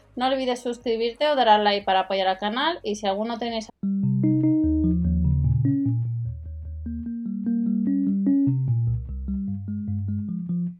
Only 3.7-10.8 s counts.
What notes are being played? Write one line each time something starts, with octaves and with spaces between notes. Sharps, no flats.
G3
C3
D#4
D#4
D#2
F3
D#2
C#3
A#2
C#4
A#2
A#2
D#2
D#2
D#2
A#3
A#3
G3
A#3
G3
C#4
G3
C#4
C3
A#2
C2
C2
G3
G2
G#3
G2
G#3
F3
F3